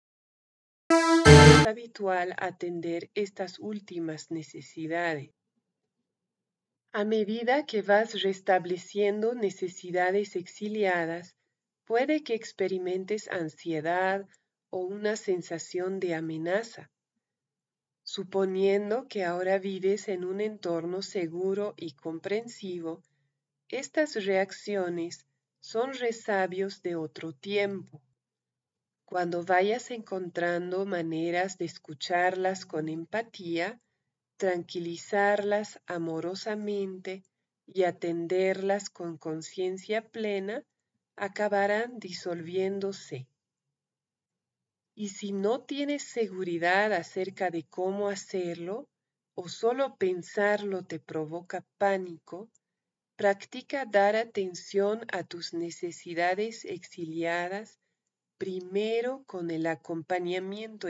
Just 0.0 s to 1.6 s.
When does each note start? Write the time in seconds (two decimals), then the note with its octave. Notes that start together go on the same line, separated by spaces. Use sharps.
0.90 E4
1.25 E2 D3 D#3 A4 G6 C7